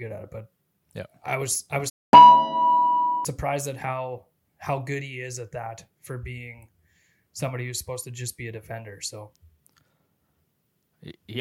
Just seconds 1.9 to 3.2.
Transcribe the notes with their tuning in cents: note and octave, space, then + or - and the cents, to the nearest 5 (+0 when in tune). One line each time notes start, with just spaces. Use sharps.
B5 -20